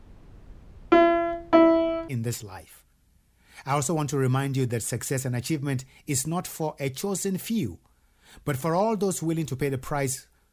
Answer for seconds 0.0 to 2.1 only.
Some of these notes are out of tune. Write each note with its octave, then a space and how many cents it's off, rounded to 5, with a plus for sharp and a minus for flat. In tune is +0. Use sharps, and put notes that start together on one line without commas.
E4 +45
E4 -5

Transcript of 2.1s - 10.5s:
in this life. I also want to remind you that success and achievement is not for a chosen few, but for all those willing to pay the price